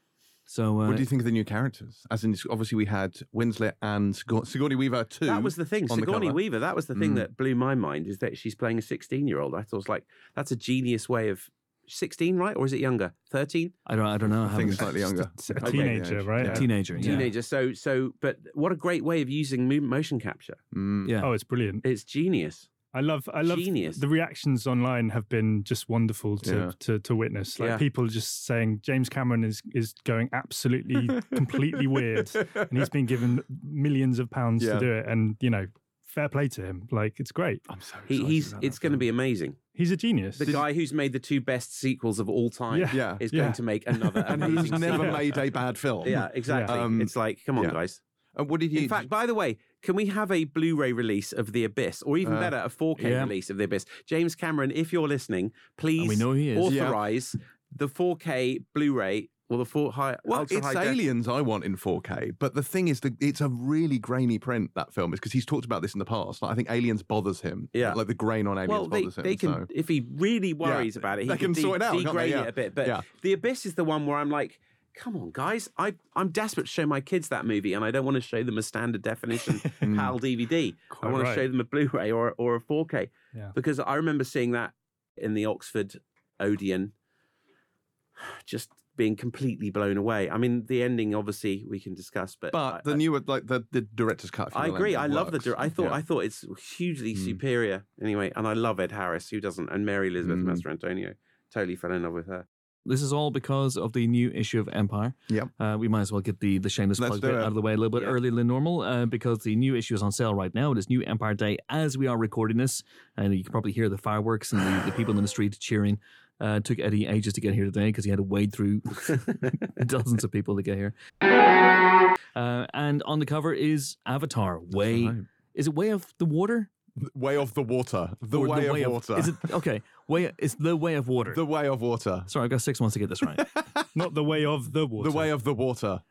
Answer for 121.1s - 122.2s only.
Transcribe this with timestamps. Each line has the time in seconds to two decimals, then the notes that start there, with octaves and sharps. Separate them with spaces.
121.23 G3
121.31 B3
121.38 G#4
121.46 F#3